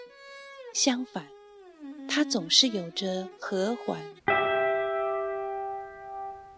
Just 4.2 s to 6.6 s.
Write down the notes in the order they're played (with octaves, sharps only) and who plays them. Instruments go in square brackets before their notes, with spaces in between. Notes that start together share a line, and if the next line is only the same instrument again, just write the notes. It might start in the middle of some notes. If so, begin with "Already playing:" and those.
[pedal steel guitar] G4 E5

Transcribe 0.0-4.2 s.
相反，它总是有着和缓